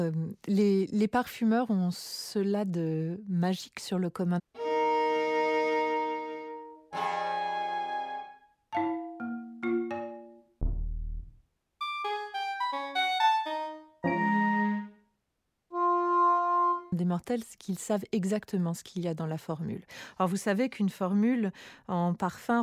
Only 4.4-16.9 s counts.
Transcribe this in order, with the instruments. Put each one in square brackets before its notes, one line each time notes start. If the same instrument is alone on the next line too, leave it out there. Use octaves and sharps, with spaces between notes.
[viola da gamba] D#4 A#4
[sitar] F2 G3 G#4 [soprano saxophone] G#5
[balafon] E4 F5 A5
A#3
A#3 F4
D5 G#5
[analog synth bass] D#1
[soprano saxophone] D6
G#4
G5
B5
C#4
F#5
A5
D#4
[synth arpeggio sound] F3 C#4 D7 [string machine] G#3 [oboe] A#5
[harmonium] F4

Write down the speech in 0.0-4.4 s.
euh, les, les parfumeurs ont cela de magique sur le commun